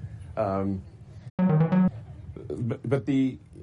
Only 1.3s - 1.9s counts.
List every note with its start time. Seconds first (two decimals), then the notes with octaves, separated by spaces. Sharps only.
1.39 F#3
1.49 D#3
1.60 E3
1.72 F#3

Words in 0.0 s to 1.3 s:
um,